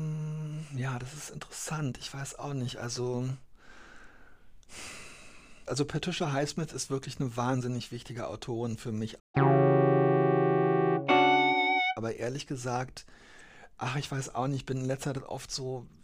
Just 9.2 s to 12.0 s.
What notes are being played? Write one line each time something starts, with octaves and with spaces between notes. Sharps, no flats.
C#3 E3 F#4 G4
C#4 D4 F#4 F#5